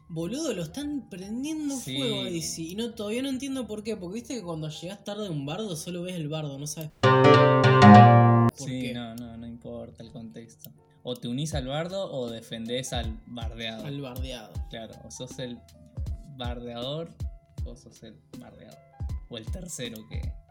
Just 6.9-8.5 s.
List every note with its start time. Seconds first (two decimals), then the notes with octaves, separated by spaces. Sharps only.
7.03 C3
7.24 D3
7.34 C3
7.64 C3
7.82 G#2
7.94 A#2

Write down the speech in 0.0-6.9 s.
Boludo, lo están prendiendo Sí. fuego a DC. Y no, todavía no entiendo por qué. Porque viste que cuando llegas tarde a un bardo solo ves el bardo, no sabes